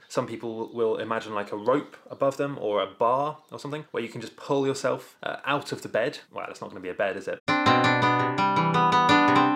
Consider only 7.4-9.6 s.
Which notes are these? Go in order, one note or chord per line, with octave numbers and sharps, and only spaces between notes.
C4 D4
B2 C4
B2 D4
B3 D4
C3
G3
E3
B3
B3
B3 D4
C3
C4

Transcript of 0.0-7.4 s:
Some people will imagine like a rope above them or a bar or something where you can just pull yourself uh, out of the bed. Well, it's not going to be a bed, is it?